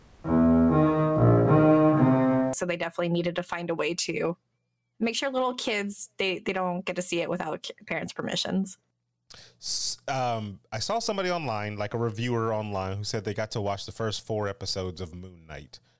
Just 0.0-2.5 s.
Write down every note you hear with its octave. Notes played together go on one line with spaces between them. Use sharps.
E2
D#3
A#1
D#3
C3